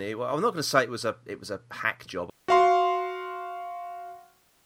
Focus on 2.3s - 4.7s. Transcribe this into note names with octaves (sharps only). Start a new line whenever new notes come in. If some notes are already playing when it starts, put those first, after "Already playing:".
F#4 F5 C6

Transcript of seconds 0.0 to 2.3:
It, I'm not going to say it was a it was a hack job.